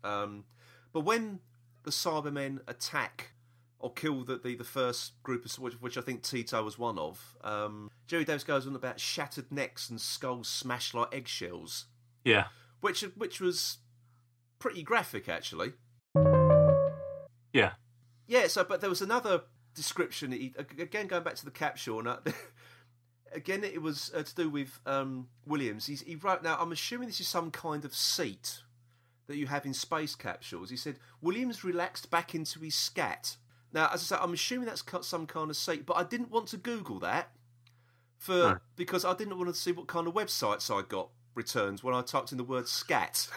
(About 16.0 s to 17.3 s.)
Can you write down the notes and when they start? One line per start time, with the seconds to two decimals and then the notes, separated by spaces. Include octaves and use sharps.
16.15 D#3 C#5
16.20 F#2
16.25 C#5
16.33 C5
16.50 D5
16.68 C#5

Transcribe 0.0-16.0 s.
Um, but when the Cybermen attack or kill the, the, the first group of which, which I think Tito was one of, um, Gerry Davis goes on about shattered necks and skulls smashed like eggshells, yeah, which which was pretty graphic actually.